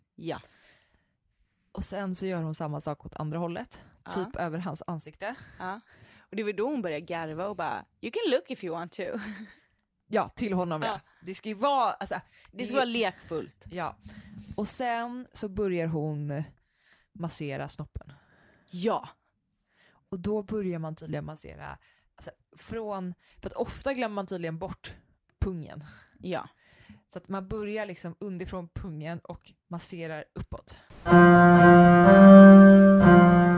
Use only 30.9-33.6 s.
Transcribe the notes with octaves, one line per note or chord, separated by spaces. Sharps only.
F3
F3
G3
F3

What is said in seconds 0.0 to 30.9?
Ja. Och sen så gör hon samma sak åt andra hållet, typ över hans ansikte. ja. Och det var då hon började garva och bara, you can look if you want to. Ja, till honom ja. Ja. Det ska ju vara, alltså, Det ska vara lekfullt. Ja. Och sen så börjar hon massera snoppen. Ja. Och då börjar man tydligen massera, alltså från, för att ofta glömmer man tydligen bort pungen. Ja, Så att man börjar liksom underifrån pungen och masserar uppåt.